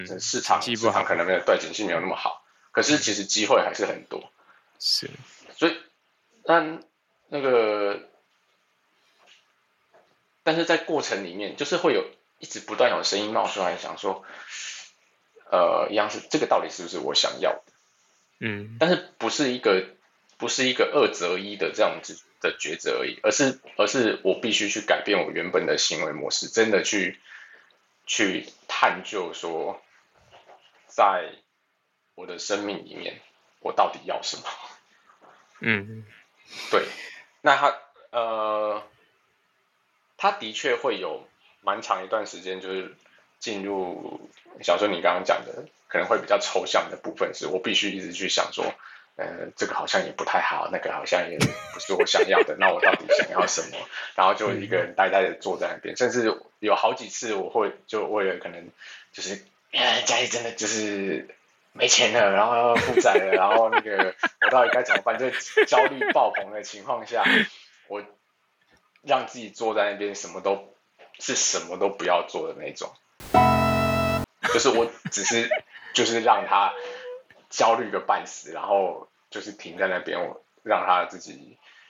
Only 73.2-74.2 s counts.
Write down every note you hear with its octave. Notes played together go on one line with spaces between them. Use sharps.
F1 E5 F#5 B5